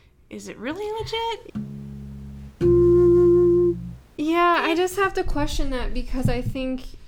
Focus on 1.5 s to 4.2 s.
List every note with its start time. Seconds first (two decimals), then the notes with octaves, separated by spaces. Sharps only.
1.55 C#2
2.61 B1 F3 F4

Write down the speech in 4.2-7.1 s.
Yeah, I just have to question that because I think,